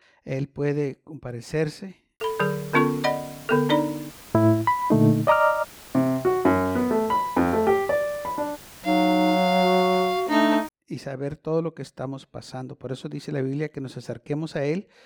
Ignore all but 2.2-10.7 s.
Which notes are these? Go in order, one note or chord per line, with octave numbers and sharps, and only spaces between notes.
A4 B5
D3 F#3 G#4
D3 B3 C#4 F4 A4 C#6
D5 D#5 F#5 B5
D3 B3 A4
D4 D#4 D5 B5
A2 E4
B5
A#2 D3 A3 D#4
D5 D#5 A#5 D6 F6
C3
F#4
F#2
B3
A3
B5
F2
A3
G4
D5
B5
D4
F#3 D#4 F5
F#4
A3 D4 D#4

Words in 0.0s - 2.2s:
Él puede comparecerse